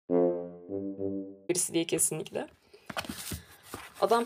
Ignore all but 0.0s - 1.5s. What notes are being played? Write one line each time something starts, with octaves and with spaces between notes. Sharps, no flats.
F2
G2
G2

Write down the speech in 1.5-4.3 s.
birisi diye kesinlikle. Adam